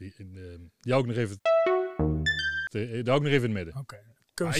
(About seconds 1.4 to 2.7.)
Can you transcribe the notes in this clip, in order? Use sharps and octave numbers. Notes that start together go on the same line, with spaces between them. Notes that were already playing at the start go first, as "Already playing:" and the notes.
E5
F#4
D#2
A6
G6